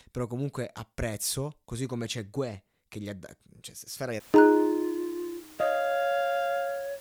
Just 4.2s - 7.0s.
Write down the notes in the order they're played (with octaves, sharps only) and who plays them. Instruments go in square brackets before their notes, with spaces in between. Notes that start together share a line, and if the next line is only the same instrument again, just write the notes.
[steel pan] D#4 [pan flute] F4 [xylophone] G#4 A#5 F#6
[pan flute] C#5 [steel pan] D#5 [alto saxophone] F5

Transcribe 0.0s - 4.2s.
però comunque apprezzo, così come c'è Gue che gli ha da- cioè, Sfera gli ha